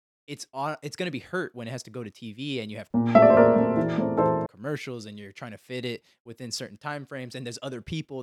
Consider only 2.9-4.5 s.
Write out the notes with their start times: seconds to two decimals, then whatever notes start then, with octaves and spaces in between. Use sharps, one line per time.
2.94 A#2
3.15 A3 C4 E5
3.22 D5
3.30 C5
3.36 A#2 A#4 D5
3.56 A3 C4
3.77 E3
3.98 A3 C4
4.17 E3 A4 C5